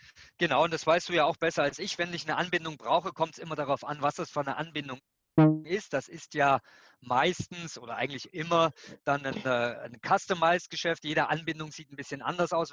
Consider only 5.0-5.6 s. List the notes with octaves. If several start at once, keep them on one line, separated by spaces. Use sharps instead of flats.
D#3